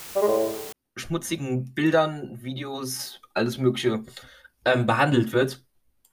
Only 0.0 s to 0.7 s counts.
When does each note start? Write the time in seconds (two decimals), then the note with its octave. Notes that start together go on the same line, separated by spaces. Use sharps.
0.16 G3
0.22 G#3
0.28 A2